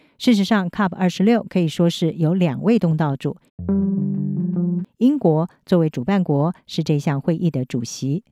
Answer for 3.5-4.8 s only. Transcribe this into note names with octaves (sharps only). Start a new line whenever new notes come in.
F2
G3
F3
D3
D3
F3
F3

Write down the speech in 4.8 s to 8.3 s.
英国作为主办国，是这项会议的主席。